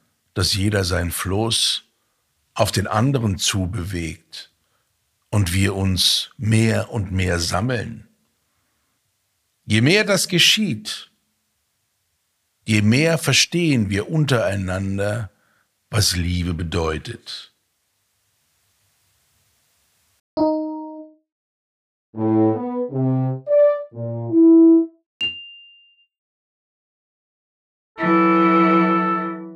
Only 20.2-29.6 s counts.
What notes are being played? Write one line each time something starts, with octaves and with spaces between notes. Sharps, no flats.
D#4
A2
B3
C3
D5
A#2
E4
F7
E3 F#3 A4